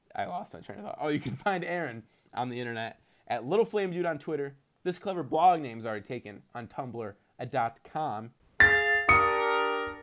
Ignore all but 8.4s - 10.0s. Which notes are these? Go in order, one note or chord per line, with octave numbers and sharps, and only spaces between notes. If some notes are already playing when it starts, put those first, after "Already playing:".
G#4 F5 A6
D4 G4 A#4 D#6 C#7